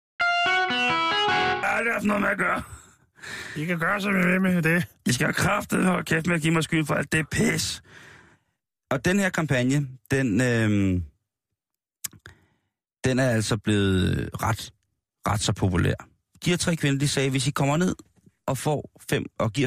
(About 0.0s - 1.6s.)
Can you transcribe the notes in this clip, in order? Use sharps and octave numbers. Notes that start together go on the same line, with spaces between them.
F5
F#4
B3
E4
G#4
F#4 G#4